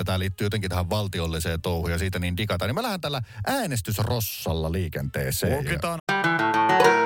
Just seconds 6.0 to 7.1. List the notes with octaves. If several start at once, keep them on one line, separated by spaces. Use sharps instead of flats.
G3
E3
A2
A2
F#3
B4
A2 A#4